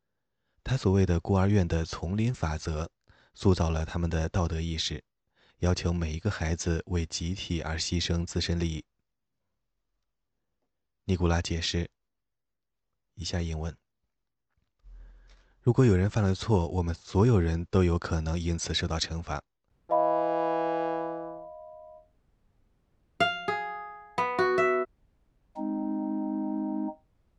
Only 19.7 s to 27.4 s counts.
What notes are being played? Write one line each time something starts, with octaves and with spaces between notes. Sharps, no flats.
E3 D#5 F5 B5
F5
G#4
B3
F#4
E5
G#3 C4 D#4